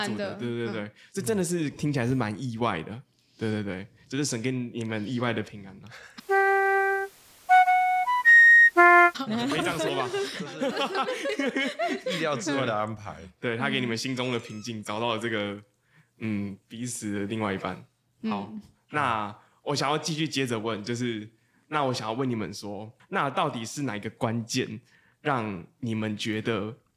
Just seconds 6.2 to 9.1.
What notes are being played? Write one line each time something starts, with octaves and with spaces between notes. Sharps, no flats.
G4
F#5
F#5
B5
A#6
F4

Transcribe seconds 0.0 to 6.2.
的，对对对对，这、嗯、真的是听起来是蛮意外的，对对对，就是神给你们意外的平安了，